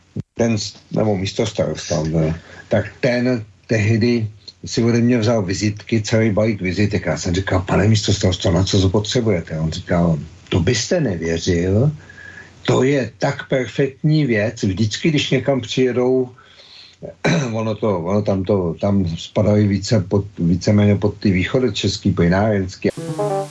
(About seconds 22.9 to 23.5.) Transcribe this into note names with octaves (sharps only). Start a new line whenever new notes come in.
E3
D#3
D3 G#3
G3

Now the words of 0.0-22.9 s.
ten nebo místo starosta, tak ten tehdy si ode mě vzal vizitky, celý balík vizitek. Já jsem říkal, pane místo starosta, na co potřebujete? On říkal, to byste nevěřil, to je tak perfektní věc. Vždycky, když někam přijedou ono, to, ono tam, to, tam spadají více pod, víceméně pod ty východy český plynárenský,